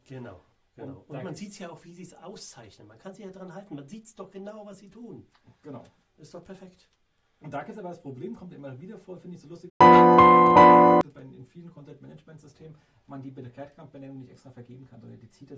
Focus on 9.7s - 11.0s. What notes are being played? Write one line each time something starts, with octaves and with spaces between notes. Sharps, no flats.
F3 B3 D4 B5
C6
F3 B3 D4 B5